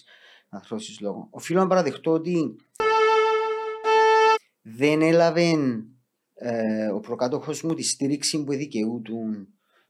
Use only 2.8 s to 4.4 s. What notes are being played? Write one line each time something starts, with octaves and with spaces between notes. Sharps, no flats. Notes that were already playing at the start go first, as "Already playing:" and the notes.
Already playing: A4
A4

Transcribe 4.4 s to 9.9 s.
δεν έλαβε ε, ο προκάτοχος μου τη στήριξη που δικαιούτουν ε,